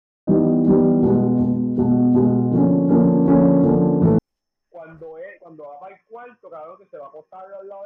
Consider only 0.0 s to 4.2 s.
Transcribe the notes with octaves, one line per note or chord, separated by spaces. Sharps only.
E3 G3 B3 D#4
E3 G3 B3 D#4
B2 G#3 B3
B2 G#3 B3
B2 G#3 B3
B2 G#3 B3
D3 F3 A#3 C#4
D3 F3 A#3 C#4
D3 F3 A#3 C#4
D3 F3 A#3 C#4
A2 E3 A3